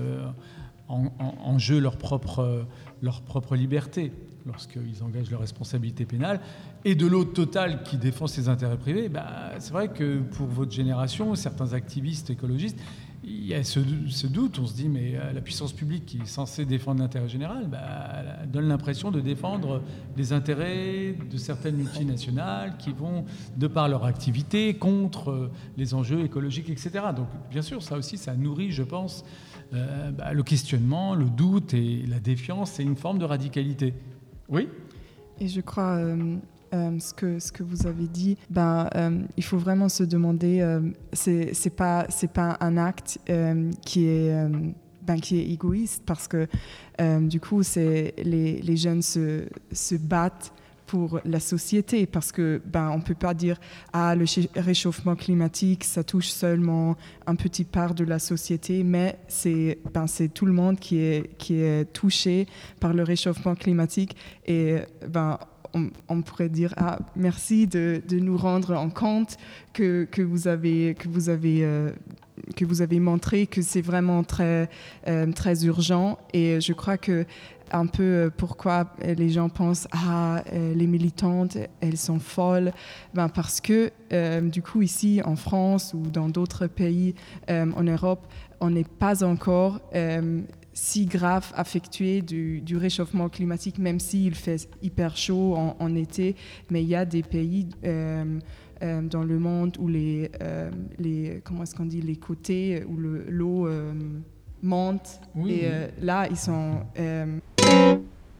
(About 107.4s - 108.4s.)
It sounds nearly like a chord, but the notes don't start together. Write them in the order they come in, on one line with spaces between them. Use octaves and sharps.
B4 C4 C#4 F#3